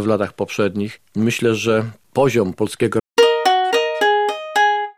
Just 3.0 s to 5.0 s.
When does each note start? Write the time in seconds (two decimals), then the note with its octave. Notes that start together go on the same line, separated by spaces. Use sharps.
3.18 A#4 D#5
3.45 F#4
3.73 A#4 D#5
4.01 G#4
4.29 D#5
4.56 G#4 G#5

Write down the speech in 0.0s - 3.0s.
w latach poprzednich. Myślę, że poziom polskiego